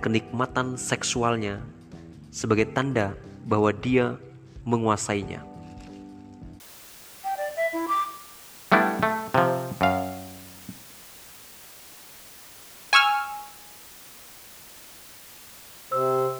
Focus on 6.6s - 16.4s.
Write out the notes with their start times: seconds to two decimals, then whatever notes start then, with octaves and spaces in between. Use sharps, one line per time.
7.24 G5
7.37 D5
7.56 E5
7.73 E4
7.88 D6
8.72 G3 A3 B3 D4 E4
9.03 A3
9.34 C3 F3
9.81 F#2 F5
12.93 G#5 C#6 E6 F6
15.92 C3 C5 E6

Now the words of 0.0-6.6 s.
kenikmatan seksualnya sebagai tanda bahwa dia menguasainya.